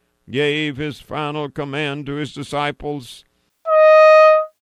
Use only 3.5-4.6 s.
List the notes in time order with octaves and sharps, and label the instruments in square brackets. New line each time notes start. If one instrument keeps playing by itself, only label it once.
[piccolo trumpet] D#5